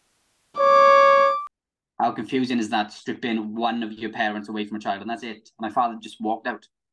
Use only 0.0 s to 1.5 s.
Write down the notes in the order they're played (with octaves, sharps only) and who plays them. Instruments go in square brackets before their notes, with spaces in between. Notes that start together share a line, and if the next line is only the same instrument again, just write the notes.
[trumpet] C#5 [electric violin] D6